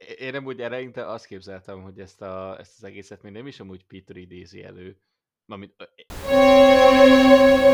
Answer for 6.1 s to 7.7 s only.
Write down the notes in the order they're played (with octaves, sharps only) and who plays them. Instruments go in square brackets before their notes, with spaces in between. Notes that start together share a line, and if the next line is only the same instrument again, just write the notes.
[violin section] C4 C#5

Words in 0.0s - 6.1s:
Én nem úgy eleinte azt képzeltem, hogy ezt, a, ezt az egészet még nem is amúgy Peter idézi elő, amit